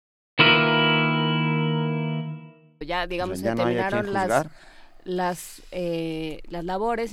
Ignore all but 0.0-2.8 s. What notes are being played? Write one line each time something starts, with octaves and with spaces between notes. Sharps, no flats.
D#3 A#3 E4 F4 A#4 B4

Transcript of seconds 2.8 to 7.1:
ya digamos se terminaron las las eh, las labores.